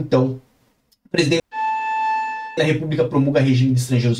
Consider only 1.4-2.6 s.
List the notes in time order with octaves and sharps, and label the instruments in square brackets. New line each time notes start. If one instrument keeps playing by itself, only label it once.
[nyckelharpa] A5